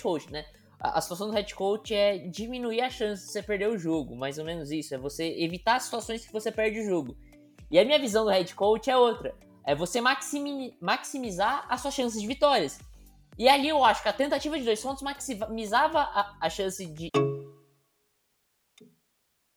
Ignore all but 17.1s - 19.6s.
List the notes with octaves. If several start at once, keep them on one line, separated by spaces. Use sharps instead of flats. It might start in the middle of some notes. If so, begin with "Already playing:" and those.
C#3 E4 C#6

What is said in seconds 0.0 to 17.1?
coach, né? A, situação do head coach é diminuir a chance de você perder o jogo, mais ou menos isso. É você evitar situações que você perde o jogo. E a minha visão do head coach é outra. É você maximi, maximizar as suas chances de vitórias. E ali eu acho que a tentativa de dois pontos maximizava a, a chance de,